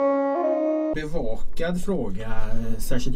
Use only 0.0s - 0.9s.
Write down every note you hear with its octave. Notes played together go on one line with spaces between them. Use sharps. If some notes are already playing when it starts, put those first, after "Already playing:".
Already playing: C#4
F4
D#4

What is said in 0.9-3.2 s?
bevakad fråga, särskilt